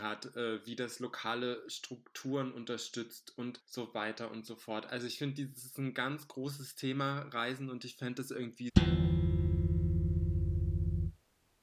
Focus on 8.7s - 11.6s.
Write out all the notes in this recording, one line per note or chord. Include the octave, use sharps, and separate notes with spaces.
G1 E2 E3 F3